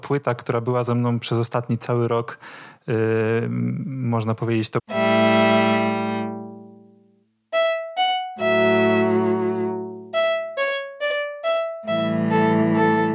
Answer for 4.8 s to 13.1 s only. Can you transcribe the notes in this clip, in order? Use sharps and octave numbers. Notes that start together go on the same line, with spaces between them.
A2 G3 E5
E5
F#5
A2 F#3 E5
E5
C#5
D5
E5
A2 E3 G3 E5
A4
A4